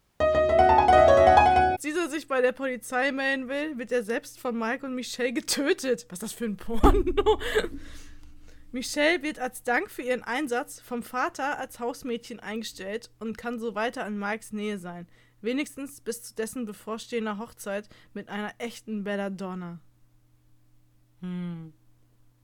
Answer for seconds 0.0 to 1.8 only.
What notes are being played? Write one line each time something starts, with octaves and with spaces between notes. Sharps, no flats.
D#5
D#5
E5
F#5
A5
G#5
F#5
D#5
E5
C#5
E5
F#5
G#5
F#5
F#5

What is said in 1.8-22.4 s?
dieser sich bei der Polizei melden will, wird er selbst von Mike und Michelle getötet. Was ist das für ein Porno? Michelle wird als Dank für ihren Einsatz vom Vater als Hausmädchen eingestellt und kann so weiter in Mikes Nähe sein. Wenigstens bis zu dessen bevorstehender Hochzeit mit einer echten Belladonna. Hm.